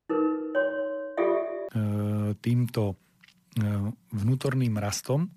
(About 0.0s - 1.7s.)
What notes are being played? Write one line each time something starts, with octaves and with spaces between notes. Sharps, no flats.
D#4 A#4 B4
C#5 C6
F4 G4 A4 D5 E5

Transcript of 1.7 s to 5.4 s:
týmto vnútorným rastom.